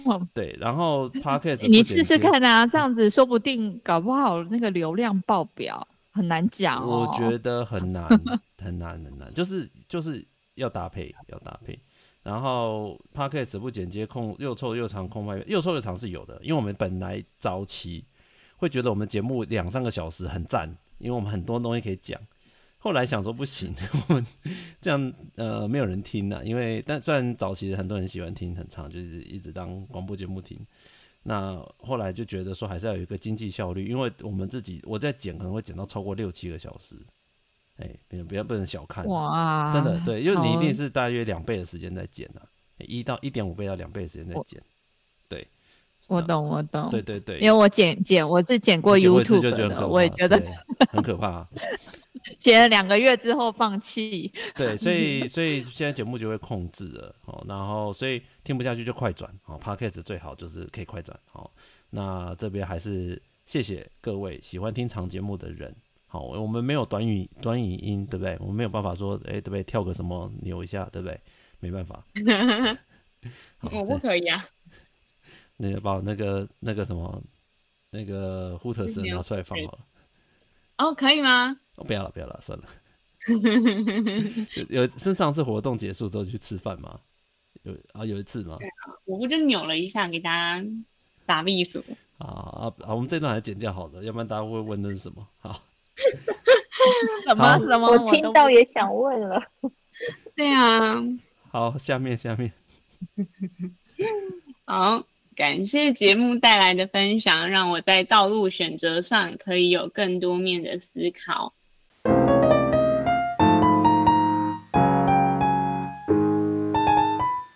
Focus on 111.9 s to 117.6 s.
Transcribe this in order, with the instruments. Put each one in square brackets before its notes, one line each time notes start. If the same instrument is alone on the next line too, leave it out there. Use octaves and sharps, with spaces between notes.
[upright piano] C#2 C3 E3 A3 C5
C#5
D#5
D5
D#5
F5
G#2 F3 A3 A5
B5
A#5
A#5
C#2 C#3 F#3 G#5
G5
G#5
G#2 D#3 G#3
A5
G#5
A5
B5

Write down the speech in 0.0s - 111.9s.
对，然后 Podcast 你试试看啊，这样子说不定搞不好那个流量爆表，很难讲哦。我觉得很难，很难，很难， 就是就是要搭配，要搭配。然后 Podcast 不剪接空又臭又长空白又臭又长是有的，因为我们本来早期 会觉得我们节目两三个小时很赞。因为我们很多东西可以讲，后来想说不行，我们这样呃没有人听呐。因为但虽然早期很多人喜欢听很长，就是一直当广播节目听。那后来就觉得说还是要有一个经济效率，因为我们自己我在剪可能会剪到超过六七个小时，哎，不要不要不能小看，哇，真的对，因为你一定是大约两倍的时间在剪啊，一到一点五倍到两倍的时间在剪，对，我懂我懂，对对对，因为我剪剪我是剪过 YouTube 的，我也觉得 很可怕，剪了两个月之后放弃，对， 所以所以现在节目就会控制了哦，然后所以听不下去就快转哦，Podcast 最好就是可以快转哦，那这边还是谢谢各位喜欢听长节目的人。好，我们没有短语短语音，对不对？我们没有办法说，哎，对不对？跳个什么扭一下，对不对？没办法。我不可以啊。那个把那个那个什么那个护特森拿出来放好了。哦，可以吗？哦，不要了，不要了，算了。有是上次活动结束之后去吃饭吗？有啊，有一次吗？我不就扭了一下，给大家打秘书。啊啊啊！我们这段还剪掉好了，要不然大家会问那是什么？好。什 么什么？我听到也想问了。对啊。好，下面下面。好，感谢节目带来的分享，让我在道路选择上可以有更多面的思考，